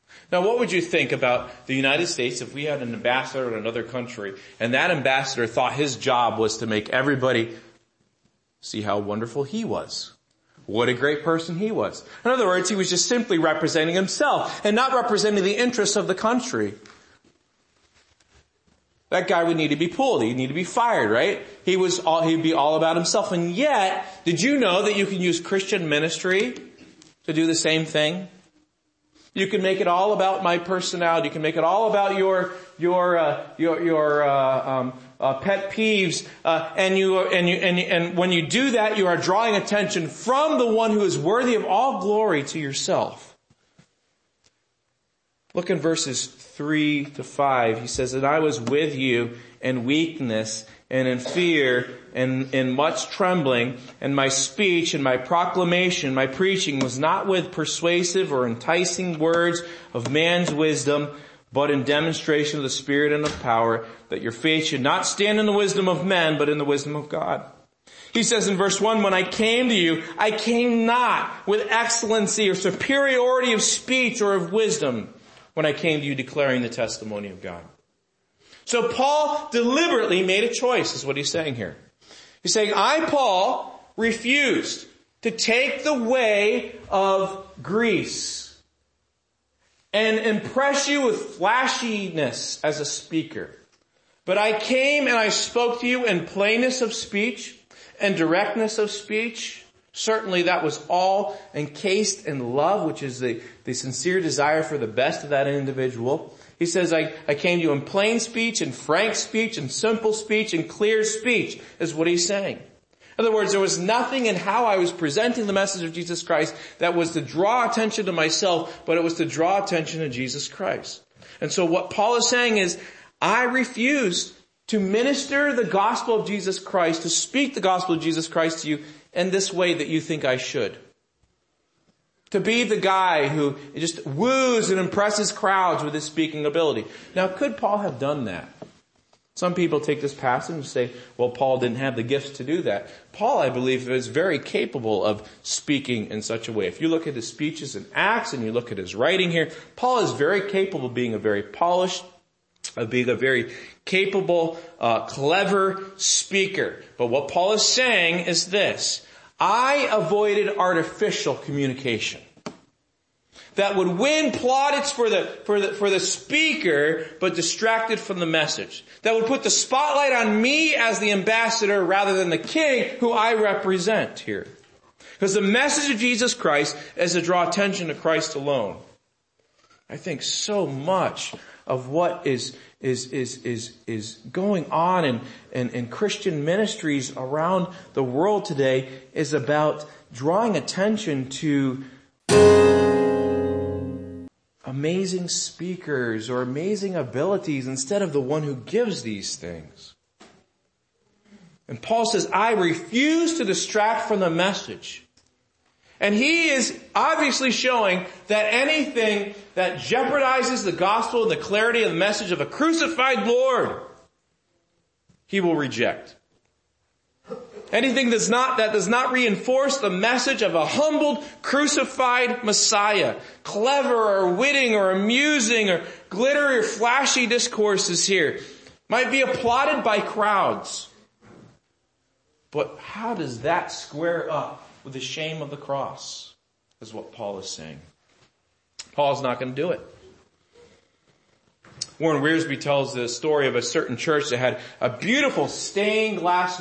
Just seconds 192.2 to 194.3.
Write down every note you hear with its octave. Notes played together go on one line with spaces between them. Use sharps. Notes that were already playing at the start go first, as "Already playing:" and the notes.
F#2 C3 G#4 B4 C5 D#5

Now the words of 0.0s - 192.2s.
Now what would you think about the United States if we had an ambassador in another country and that ambassador thought his job was to make everybody see how wonderful he was? What a great person he was. In other words, he was just simply representing himself and not representing the interests of the country. That guy would need to be pulled. He'd need to be fired, right? He was all, he'd be all about himself. And yet, did you know that you can use Christian ministry to do the same thing? You can make it all about my personality. You can make it all about your your uh, your your uh, um, uh, pet peeves, uh, and you and you and and when you do that, you are drawing attention from the one who is worthy of all glory to yourself. Look in verses three to five. He says, "And I was with you in weakness and in fear and in much trembling, and my speech and my proclamation, my preaching was not with persuasive or enticing words of man's wisdom, but in demonstration of the Spirit and of power, that your faith should not stand in the wisdom of men, but in the wisdom of God. He says in verse 1, when I came to you, I came not with excellency or superiority of speech or of wisdom when I came to you declaring the testimony of God. So Paul deliberately made a choice, is what he's saying here. He's saying, I, Paul, refused to take the way of Greece and impress you with flashiness as a speaker. But I came and I spoke to you in plainness of speech and directness of speech. Certainly that was all encased in love, which is the, the sincere desire for the best of that individual. He says, I, I came to you in plain speech and frank speech and simple speech and clear speech is what he's saying. In other words, there was nothing in how I was presenting the message of Jesus Christ that was to draw attention to myself, but it was to draw attention to Jesus Christ. And so what Paul is saying is, I refuse to minister the gospel of Jesus Christ, to speak the gospel of Jesus Christ to you in this way that you think I should to be the guy who just woos and impresses crowds with his speaking ability. Now, could Paul have done that? Some people take this passage and say, well, Paul didn't have the gifts to do that. Paul, I believe, is very capable of speaking in such a way. If you look at his speeches in Acts and you look at his writing here, Paul is very capable of being a very polished, of being a very capable, uh, clever speaker. But what Paul is saying is this, I avoided artificial communication that would win plaudits for the, for the, for the speaker, but distracted from the message. That would put the spotlight on me as the ambassador rather than the king who I represent here. Because the message of Jesus Christ is to draw attention to Christ alone. I think so much of what is, is, is, is, is going on in, in, in Christian ministries around the world today is about drawing attention to